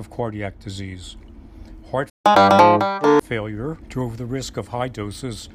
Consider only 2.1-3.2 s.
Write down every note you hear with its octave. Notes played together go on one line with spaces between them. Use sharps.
G#3
G2 G3
G3
G#2 F3
G3
D3 A#3